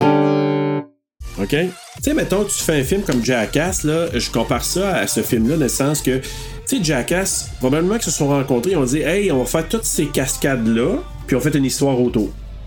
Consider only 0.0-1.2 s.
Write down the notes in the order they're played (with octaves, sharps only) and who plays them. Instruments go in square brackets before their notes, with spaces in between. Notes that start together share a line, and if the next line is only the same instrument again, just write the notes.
[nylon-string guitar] D3 G3 C#4 G4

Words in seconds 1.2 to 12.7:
OK? Tu sais, mettons, tu fais un film comme Jackass, là, je compare ça à ce film-là, dans le sens que, tu sais, Jackass, probablement qu'ils se sont rencontrés, ils ont dit, hey, on va faire toutes ces cascades-là, puis on fait une histoire autour.